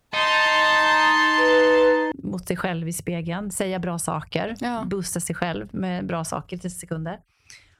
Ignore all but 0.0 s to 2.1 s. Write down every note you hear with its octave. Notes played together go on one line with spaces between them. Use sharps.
D#4 A5 C6
B4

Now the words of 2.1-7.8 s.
mot sig själv i spegeln, säga bra saker, Ja. boosta sig själv med bra saker i 30 sekunder.